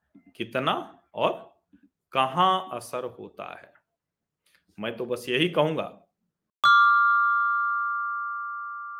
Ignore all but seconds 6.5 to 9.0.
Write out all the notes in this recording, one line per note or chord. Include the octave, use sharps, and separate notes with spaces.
D6 F6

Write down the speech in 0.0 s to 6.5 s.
कितना और कहाँ असर होता है? मैं तो बस यही कहूँगा